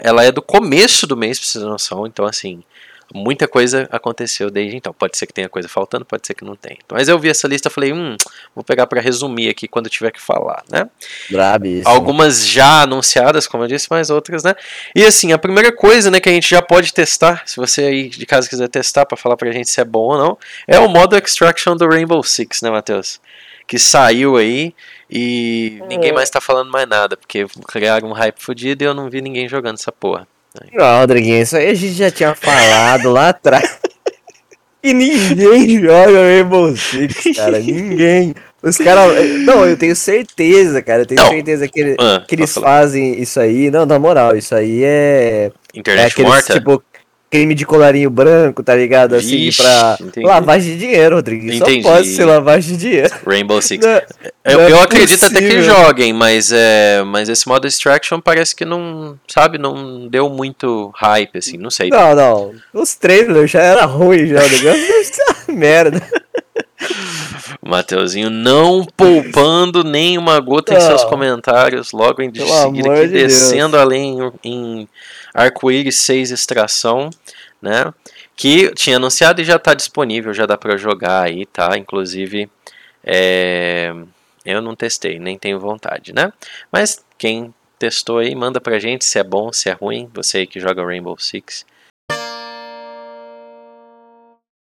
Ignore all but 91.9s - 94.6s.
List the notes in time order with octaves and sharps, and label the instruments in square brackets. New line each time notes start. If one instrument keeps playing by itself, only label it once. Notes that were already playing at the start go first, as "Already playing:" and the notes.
[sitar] A#3 D5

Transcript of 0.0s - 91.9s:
Ela é do começo do mês, pra vocês noção, então assim, muita coisa aconteceu desde então. Pode ser que tenha coisa faltando, pode ser que não tenha. Mas eu vi essa lista e falei, hum, vou pegar pra resumir aqui quando tiver que falar, né? Brabíssimo. Algumas já anunciadas, como eu disse, mas outras, né? E assim, a primeira coisa, né, que a gente já pode testar, se você aí de casa quiser testar pra falar pra gente se é bom ou não, é o modo Extraction do Rainbow Six, né, Matheus? Que saiu aí e ninguém mais tá falando mais nada, porque criaram um hype fudido e eu não vi ninguém jogando essa porra. Não, Rodriguinho, isso aí a gente já tinha falado lá atrás. E ninguém joga Rainbow Six, cara. Ninguém. Os caras. Não, eu tenho certeza, cara. Eu tenho Não. certeza que, ele- Ah, que eles fazem isso aí. Não, na moral, isso aí é. É Internet aqueles, morta? tipo, crime de colarinho branco, tá ligado? Assim, Vixe, pra. entendi. Lavagem de dinheiro, Rodriguinho. Entendi. Só pode ser lavagem de dinheiro. Rainbow Six. Não, Eu, não é eu acredito até que possível. joguem, mas, é, mas esse modo Extraction parece que não, sabe, não deu muito hype, assim, não sei. Não, não. Os trailers já era ruim já, o negócio. merda. O Mateuzinho não poupando nem uma gota em Não. seus comentários, logo em Pelo seguida aqui de Deus. descendo além em, em Arco-Íris 6 Extração, né? Que tinha anunciado e já está disponível, já dá para jogar aí, tá? Inclusive, é, eu não testei, nem tenho vontade, né? Mas quem testou aí, manda pra gente se é bom, se é ruim, você aí que joga Rainbow Six,